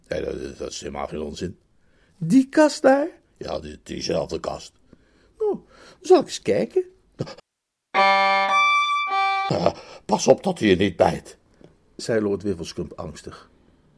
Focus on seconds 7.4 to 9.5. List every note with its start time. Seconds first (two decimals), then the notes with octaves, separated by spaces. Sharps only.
7.95 G3
8.51 D6
9.08 G4